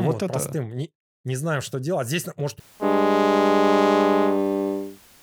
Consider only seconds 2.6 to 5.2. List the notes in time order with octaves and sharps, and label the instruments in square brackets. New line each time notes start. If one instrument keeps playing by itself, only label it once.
[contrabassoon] G2 [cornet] G#3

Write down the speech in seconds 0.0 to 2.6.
вот вот, это- простым, не, не знаем, что делать. Здесь, может,